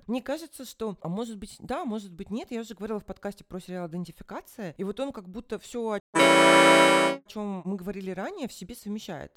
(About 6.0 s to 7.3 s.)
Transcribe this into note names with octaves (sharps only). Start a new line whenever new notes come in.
E3 G3 A3 A#3 C#4